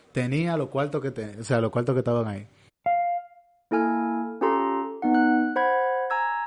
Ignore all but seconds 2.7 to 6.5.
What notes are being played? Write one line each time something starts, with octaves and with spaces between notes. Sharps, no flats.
F5
A#3 E4 A4 G#5 F6
C#4 F4 G4 A4 A#5 C6
B3 D#4 F#5
F#6
C5 F#5 B5 G#6
G#5 A#5 E6 G#6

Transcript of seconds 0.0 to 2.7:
Tenía los cuartos que te, o sea, los cuartos que estaban ahí.